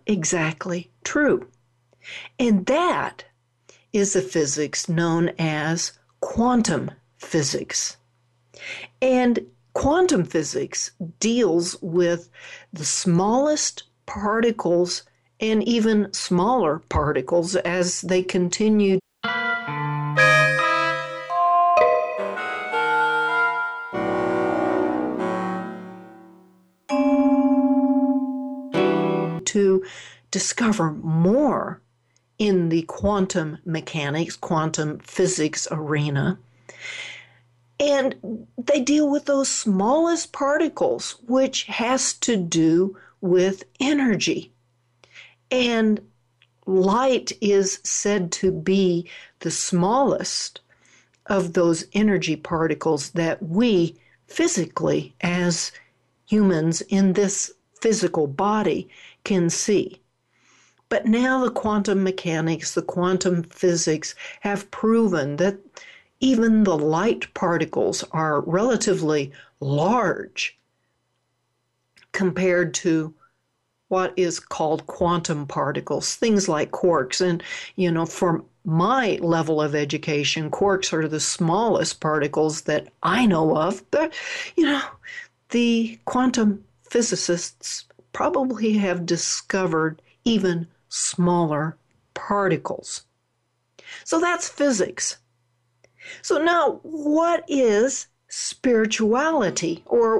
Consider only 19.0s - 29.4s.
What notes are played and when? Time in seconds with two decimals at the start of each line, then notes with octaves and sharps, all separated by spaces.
19.24 A#3 B4
19.68 D3
20.17 C5 D#5 G#6 D7
20.59 E4 D#6
21.30 F5 C6
21.77 B4 D#5
22.18 G2 A#2 G3
22.37 A2 G#4 E5 F#5
22.72 D#3 A#4 A5
23.27 F5 B5
23.94 B1 A2 D4 F#4
25.18 A2 F#3
26.89 C4 C#4 D5 G#5
28.74 E3 G3 D4 F#4